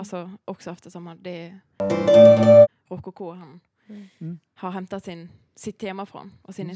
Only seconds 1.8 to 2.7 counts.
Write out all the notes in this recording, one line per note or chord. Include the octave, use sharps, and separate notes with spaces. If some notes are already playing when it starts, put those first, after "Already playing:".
Already playing: G2
E3 C5
D5
A2
D5
A2
D5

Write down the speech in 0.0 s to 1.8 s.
alltså, också eftersom det är